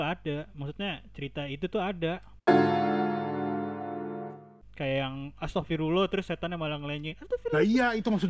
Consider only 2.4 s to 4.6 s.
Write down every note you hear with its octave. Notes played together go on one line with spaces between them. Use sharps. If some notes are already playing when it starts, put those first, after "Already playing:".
G#2 D3 F4 F#4 A4 G#6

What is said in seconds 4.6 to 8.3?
kayak yang astagfirullah terus setannya malah ngelenyeng astagfirullah Nah iya, itu maksud